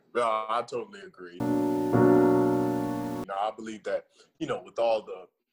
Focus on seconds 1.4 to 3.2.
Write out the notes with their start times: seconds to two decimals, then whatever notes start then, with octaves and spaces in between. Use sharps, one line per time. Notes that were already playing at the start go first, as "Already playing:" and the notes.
Already playing: B2 F#3 A#3 D4
1.93 B2 F#3 A#3 D4